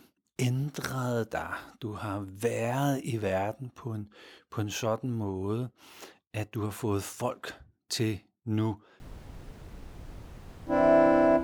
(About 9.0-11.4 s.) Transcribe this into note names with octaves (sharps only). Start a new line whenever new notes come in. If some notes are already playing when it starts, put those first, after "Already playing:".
E3 C4 D4 E4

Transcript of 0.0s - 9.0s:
ændret dig. Du har været i verden på en, på en sådan måde, at du har fået folk til nu